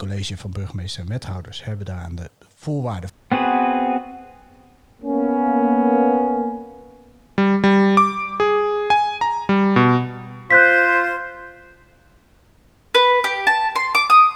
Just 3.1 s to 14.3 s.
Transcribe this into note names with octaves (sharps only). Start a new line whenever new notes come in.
B3 C4 F#4 G#4 B4
A#3 B3 C#4
G3
G3
D6
G#4
G#5
A#5
G3
B2
F4 C5 F#6 G6 B6
B4
G4
A5
C6
D6
D#6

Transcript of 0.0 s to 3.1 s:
college van burgemeester en wethouders hebben daar aan de voorwaarden